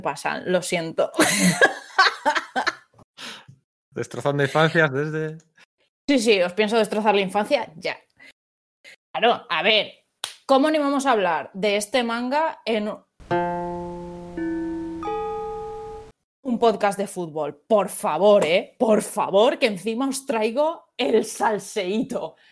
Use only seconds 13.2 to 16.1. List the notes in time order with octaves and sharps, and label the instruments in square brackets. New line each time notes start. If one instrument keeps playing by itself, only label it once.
[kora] F3
[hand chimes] E4
A4 G#5 D#6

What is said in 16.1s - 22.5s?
un podcast de fútbol? Por favor, ¿eh? Por favor, que encima os traigo el salseíto.